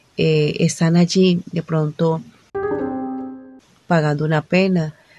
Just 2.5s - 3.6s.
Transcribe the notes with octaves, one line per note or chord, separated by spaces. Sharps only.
G4
G#4
D4
C4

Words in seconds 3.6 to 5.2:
pagando una pena,